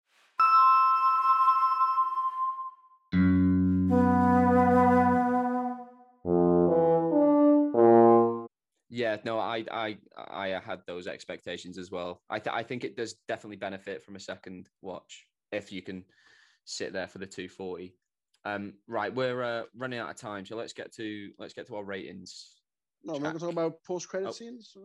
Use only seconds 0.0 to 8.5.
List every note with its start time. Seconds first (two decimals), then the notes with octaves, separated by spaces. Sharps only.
0.40 C6 E6
3.13 F#2
3.88 B3
6.25 F2
6.68 E3
7.12 D4
7.74 A#2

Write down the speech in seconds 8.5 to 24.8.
Yeah, no, I I I had those expectations as well. I th- I think it does definitely benefit from a second watch if you can sit there for the 240. Um, right, we're uh, running out of time, so let's get to let's get to our ratings. No, we're going to talk about post credit oh. scenes.